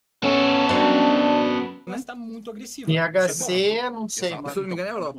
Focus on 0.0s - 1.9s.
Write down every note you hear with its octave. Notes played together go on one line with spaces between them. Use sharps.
B3 C#4 A4
F#2 C4 D4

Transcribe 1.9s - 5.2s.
Mas tá muito agressiva. IHC, não sei, Exato. Se eu não me engano, é Europa.